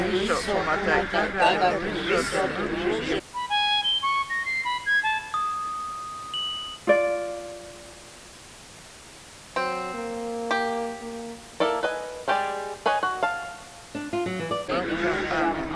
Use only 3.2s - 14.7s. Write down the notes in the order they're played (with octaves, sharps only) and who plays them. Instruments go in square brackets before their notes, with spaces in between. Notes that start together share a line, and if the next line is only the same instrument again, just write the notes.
[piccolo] B5
G#5
G7
C#6
A#6
C7
B5
G#6
A5
[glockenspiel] D#6
F#7
[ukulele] F4 D5
[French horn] F#3 [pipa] C4
[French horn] A#3
[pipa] G4
[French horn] A#3
[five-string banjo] A#3 E4 A4 D5
B4 D#5 G#5
G3 G#3 G4 G#4 D5
G#4 B4 C#5 D#5 G#5
F#4
F5 A5
[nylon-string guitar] D4
F4
F#3
E3
D5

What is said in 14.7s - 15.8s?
Amen.